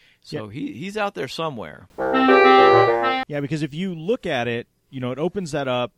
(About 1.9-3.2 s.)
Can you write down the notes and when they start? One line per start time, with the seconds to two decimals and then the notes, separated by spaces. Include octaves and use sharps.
1.98 C2
2.13 C4
2.27 C#2 G4
2.42 C4
2.57 C#2
2.72 A#2
2.87 A#2
3.01 C4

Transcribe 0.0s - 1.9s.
So he he's out there somewhere.